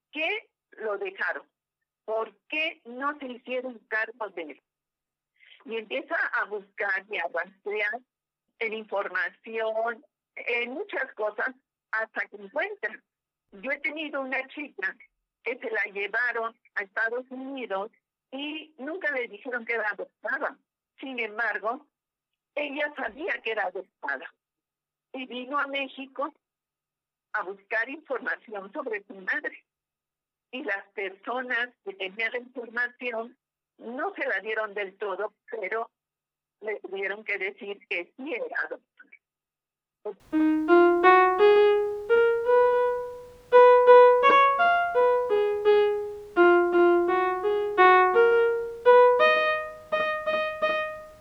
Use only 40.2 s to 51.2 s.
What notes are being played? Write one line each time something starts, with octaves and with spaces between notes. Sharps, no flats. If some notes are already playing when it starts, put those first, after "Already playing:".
D#4
F4
F#4
G#4
A#4
B4
B4
B4
C#5
F5
B4
G#4
G#4
F4
F4
F#4
G#4
F#4
A#4
B4
D#5
D#5
D#5
D#5